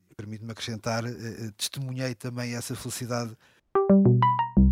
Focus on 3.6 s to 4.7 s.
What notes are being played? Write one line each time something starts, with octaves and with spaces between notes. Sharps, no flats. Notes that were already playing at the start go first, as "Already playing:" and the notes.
G4
G3
B2
B5
A#5
C2